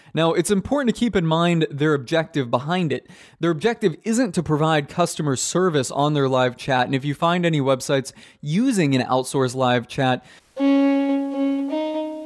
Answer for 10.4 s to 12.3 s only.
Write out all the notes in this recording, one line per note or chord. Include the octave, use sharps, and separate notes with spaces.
C#4
C#4
D#4